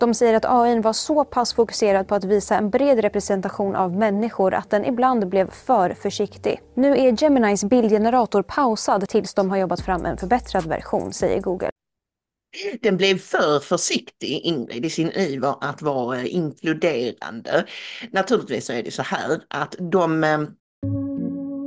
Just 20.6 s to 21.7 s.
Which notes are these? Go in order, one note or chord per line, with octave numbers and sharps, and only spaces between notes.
G#2 C#4
F3 A#3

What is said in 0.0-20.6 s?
De säger att AI var så pass fokuserad på att visa en bred representation av människor att den ibland blev för försiktig. Nu är Geminis bildgenerator pausad tills de har jobbat fram en förbättrad version, säger Google. Den blev för försiktig Ingrid i sin iver att vara eh, inkluderande. Naturligtvis så är det så här att de, eh,